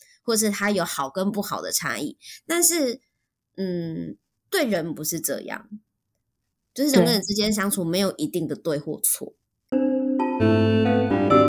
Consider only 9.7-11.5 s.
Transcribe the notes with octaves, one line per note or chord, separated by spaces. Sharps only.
C4 D4 C5
F4 A5
G#2 A3 C4 E4
B3 F5
G#2 G3 D4 F4 G5
D#3 C4 D4 F#4 G4 D5 E6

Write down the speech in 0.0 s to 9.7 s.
或是它有好跟不好的差异。但是，嗯，对人不是这样，就是人跟人之间相处没有一定的对或错。